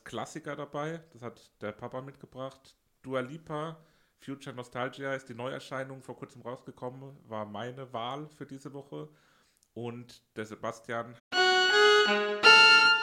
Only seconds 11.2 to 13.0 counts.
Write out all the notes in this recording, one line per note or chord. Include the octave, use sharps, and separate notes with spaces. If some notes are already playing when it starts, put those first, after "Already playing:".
F#4 F#6
G#4
G#3
A4 F6